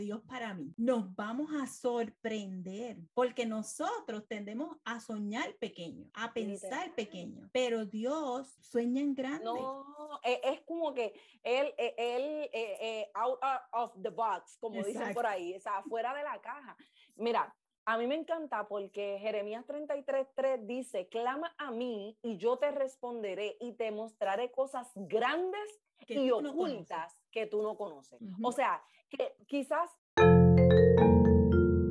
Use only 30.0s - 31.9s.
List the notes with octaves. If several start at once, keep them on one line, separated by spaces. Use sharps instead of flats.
F2 C3 F3 A4
C5
A4
A#4
E2 D3 G3 A#3 A4
A4
F4